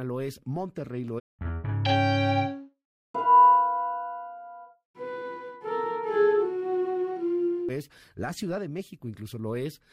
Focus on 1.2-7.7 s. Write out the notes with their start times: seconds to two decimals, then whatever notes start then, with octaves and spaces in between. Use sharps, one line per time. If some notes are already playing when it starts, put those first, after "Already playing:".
1.41 E2
1.64 G#2 C#3
1.86 C#4 G5
3.14 B4 F5
4.98 B4
5.63 A4 A#4
6.05 G#4 A4
6.42 F#4
7.19 F4